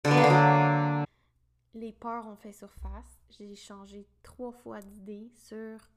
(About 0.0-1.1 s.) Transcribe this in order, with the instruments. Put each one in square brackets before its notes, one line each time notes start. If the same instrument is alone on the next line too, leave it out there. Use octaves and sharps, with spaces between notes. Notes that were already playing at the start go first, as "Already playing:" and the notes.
[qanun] D3
B3
A#3
D3
F#3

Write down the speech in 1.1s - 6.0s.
Les peurs ont fait surface. J'ai changé trois fois d'idée sur